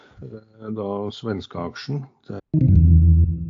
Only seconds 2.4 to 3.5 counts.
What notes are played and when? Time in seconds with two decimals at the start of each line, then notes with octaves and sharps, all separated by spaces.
2.54 D#3
2.61 C3
2.68 F#2
2.76 E2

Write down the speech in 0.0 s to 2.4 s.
Eh, da svenske aksjen.